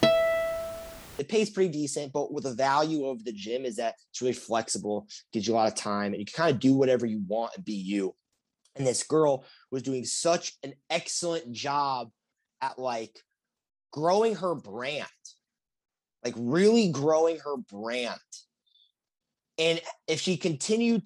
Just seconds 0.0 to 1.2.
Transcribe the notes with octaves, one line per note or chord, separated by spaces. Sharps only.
E5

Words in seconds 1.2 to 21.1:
it pays pretty decent. But with the value of the gym is that it's really flexible, gives you a lot of time, and you can kind of do whatever you want and be you. And this girl was doing such an excellent job at like growing her brand, like really growing her brand and if she continued